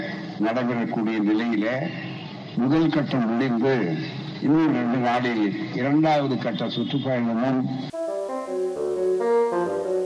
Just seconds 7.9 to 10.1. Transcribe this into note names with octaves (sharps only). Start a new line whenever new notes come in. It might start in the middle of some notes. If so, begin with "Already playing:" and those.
E4
G3
C4
F#3
D2
F#3
A#3
F3
G2
F#3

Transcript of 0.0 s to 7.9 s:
நடைபெறக்கூடிய நிலையில முதல் கட்டம் முடிந்து இன்னும் ரெண்டு நாளில் இரண்டாவது கட்ட சுற்றுப்பயணமும்